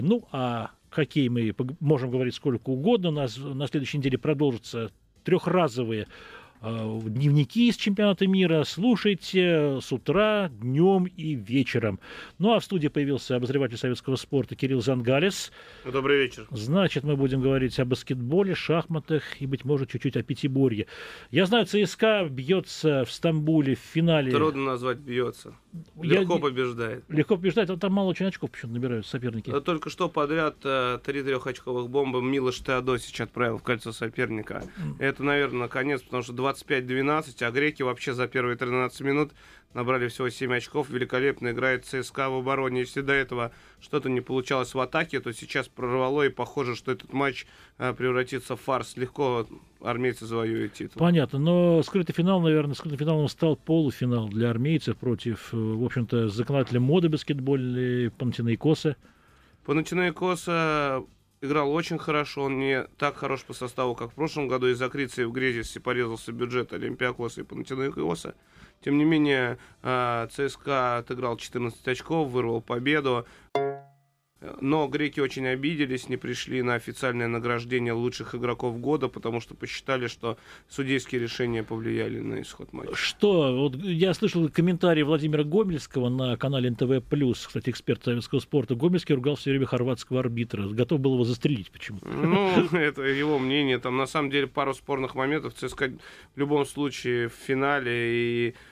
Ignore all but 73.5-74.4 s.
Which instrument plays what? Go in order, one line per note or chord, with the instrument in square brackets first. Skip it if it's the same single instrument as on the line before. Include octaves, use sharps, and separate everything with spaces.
[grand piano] C#3 [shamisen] F5